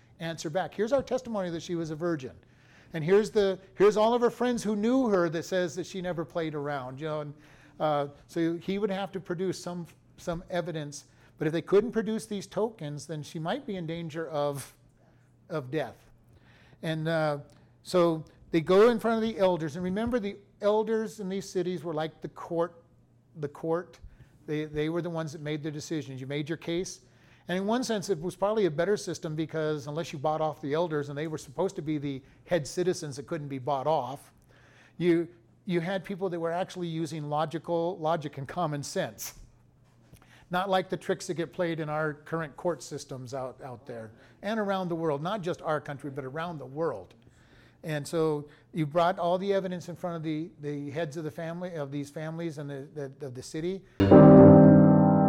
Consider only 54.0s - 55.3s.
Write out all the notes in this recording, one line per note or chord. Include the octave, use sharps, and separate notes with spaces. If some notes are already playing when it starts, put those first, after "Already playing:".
Already playing: G2
D#3 G3 C4
G2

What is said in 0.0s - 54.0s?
answer back. Here's our testimony that she was a virgin. And here's the here's all of her friends who knew her that says that she never played around. You know, and uh, so he would have to produce some some evidence. But if they couldn't produce these tokens, then she might be in danger of of death. And uh, so they go in front of the elders. And remember, the elders in these cities were like the court. The court. They, they were the ones that made the decisions. You made your case. And in one sense, it was probably a better system because unless you bought off the elders, and they were supposed to be the head citizens that couldn't be bought off, you, you had people that were actually using logical logic and common sense. Not like the tricks that get played in our current court systems out, out there and around the world, not just our country, but around the world. And so you brought all the evidence in front of the, the heads of the family of these families and the, the, of the city,